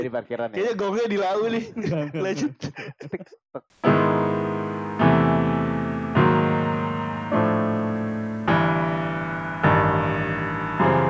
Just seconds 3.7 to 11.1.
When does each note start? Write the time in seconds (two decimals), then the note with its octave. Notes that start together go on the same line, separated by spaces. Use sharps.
3.84 G#2 D#3 G#3 B3 E4
4.99 E2 C3 E3 A3
6.15 G#2 D#3 F#3 A#3
7.31 A2 F3 A3 D4
8.48 G1 G2 E3
9.64 A1 G2 D#3
10.79 F#2 C#3 E3 G3 C4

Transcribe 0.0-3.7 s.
dari parkiran ya Kayaknya gongnya di lau nih. Lanjut.